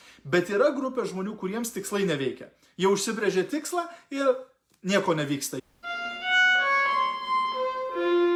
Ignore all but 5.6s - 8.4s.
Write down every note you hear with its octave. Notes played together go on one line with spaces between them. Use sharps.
F5
F#5
C#5
C6
C6
C5
F4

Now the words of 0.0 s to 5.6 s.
Bet yra grupė žmonių, kuriems tikslai neveikia. Jie užsibrėžia tikslą ir nieko nevyksta.